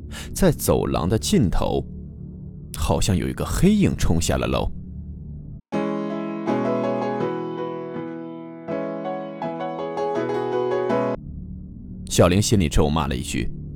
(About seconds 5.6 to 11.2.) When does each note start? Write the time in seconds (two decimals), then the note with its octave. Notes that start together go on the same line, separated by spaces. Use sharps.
5.72 E3 G#3 C#4
6.10 E4
6.46 B2 G#3 C#4 E4 G#4
6.65 B4 E5
6.83 G#4 C#5
7.01 G#4 C#5
7.20 E3 B3 F#4 B4
7.57 F#4 B4
7.94 E3 B3
8.68 E3 G#3 C#4 B4 E5
9.05 C#5 F#5
9.42 E3 B3 E5 G#5
9.60 C#5 F#5
9.79 G#4 C#5
9.97 G#4 C#5
10.15 B2 B3 E4 G#4
10.29 G#4
10.34 F#4
10.52 F#4 B4
10.71 G#4 C#5
10.89 B2 G#3 C#4 B4 E5